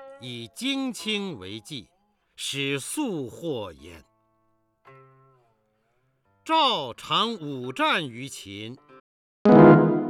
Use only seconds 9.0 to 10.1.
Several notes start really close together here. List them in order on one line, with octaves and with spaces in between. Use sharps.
G#3 B3 E3 D#3 F4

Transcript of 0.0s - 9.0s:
以荆卿为计，使速获焉。赵常五战于秦，